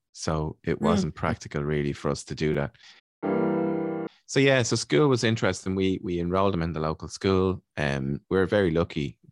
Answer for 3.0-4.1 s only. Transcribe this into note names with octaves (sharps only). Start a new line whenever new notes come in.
G2 E3 G3 A#3